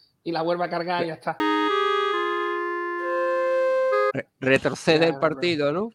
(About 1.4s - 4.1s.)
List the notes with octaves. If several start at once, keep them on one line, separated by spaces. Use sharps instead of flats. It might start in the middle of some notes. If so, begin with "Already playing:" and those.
Already playing: D#4 G#4
G4
F4
C5
G#4